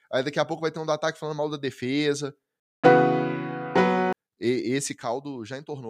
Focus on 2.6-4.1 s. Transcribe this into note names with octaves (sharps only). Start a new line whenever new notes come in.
C#3 E3 B3 F#4 B4
F#3 B3 F#4 B4